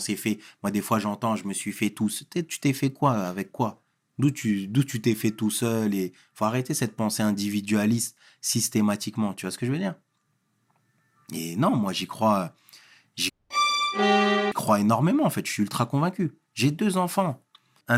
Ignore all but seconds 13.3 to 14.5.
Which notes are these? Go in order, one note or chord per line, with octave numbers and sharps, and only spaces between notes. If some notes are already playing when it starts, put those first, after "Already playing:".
D6
G#3 G4